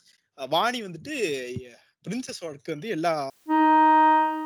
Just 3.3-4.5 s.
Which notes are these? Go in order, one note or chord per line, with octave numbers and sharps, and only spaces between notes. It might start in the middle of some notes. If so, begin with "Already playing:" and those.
D#4